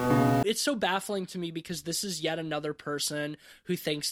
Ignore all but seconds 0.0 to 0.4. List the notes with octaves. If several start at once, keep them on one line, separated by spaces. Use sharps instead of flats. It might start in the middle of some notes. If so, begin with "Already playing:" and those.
Already playing: B2
C#3